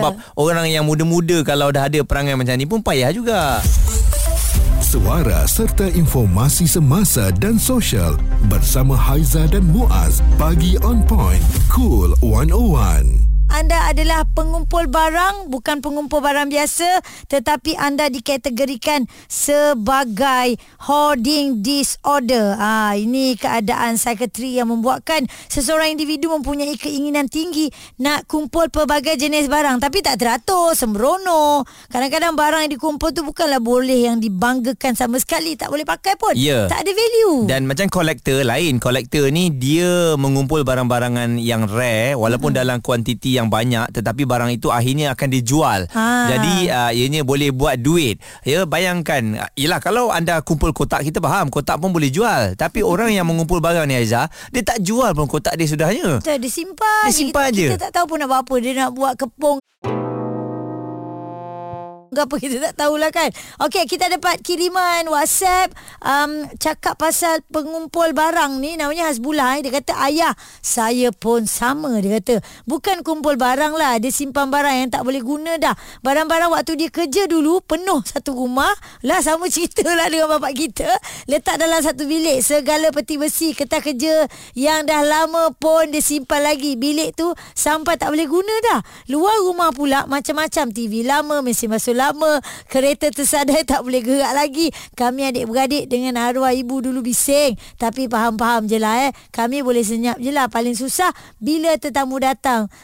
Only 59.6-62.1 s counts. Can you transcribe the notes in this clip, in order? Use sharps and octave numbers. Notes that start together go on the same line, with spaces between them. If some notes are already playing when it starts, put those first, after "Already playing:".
B2 F3 A3 D#4 G4 B4 C#5